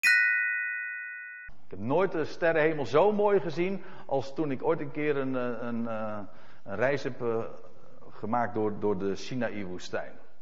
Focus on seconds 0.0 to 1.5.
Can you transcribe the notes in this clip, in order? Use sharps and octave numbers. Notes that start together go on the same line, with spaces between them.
F#6 A#6 B6 D#7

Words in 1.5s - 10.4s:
Ik heb nooit de sterrenhemel zo mooi gezien als toen ik ooit een keer een, eh, een, eh, een reis heb eh, gemaakt door, door de Sinaï-woestijn.